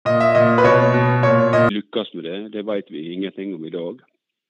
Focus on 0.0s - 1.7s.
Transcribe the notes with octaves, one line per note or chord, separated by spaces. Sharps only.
A#2 D#5
E5
A#2 D#5
B4
B2 C#5
B2
A#2 C#5
A#2 D#5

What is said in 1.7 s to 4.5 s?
lykkes med det, det vet vi ingenting om i dag.